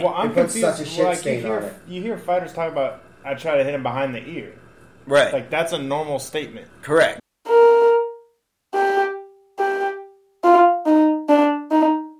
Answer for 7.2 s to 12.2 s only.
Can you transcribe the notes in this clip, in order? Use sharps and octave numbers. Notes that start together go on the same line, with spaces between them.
A#4
G4
G4
F4
D#4
D4
D#4